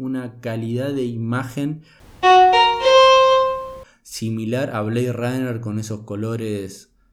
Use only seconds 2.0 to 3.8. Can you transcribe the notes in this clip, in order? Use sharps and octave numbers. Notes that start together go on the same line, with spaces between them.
F#4
A#4
C5